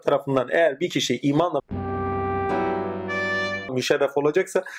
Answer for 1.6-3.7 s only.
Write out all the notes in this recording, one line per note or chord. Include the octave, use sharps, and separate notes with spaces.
C2 F#2 B3 G4
G2 F#3 B3 E4
D5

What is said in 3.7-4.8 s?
müşerref olacaksa